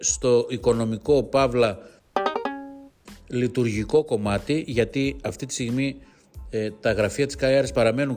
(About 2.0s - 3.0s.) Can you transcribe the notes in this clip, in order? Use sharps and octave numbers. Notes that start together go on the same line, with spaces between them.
G3
D#4
A#4
C#4